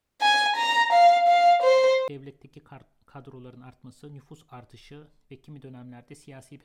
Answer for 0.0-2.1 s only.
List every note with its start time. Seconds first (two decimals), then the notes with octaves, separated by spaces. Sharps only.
0.21 G#5
0.56 A#5
0.92 F5
1.28 F5
1.62 C5